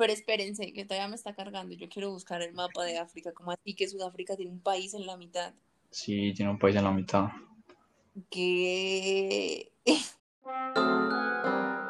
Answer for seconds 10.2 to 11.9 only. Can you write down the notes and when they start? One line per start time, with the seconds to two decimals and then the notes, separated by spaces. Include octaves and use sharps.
10.45 C4
10.76 C#3 F#3 A3 C4 A4 D#6 F6
11.11 B4 F#5 G#5 F#6
11.44 G3 C4 A#4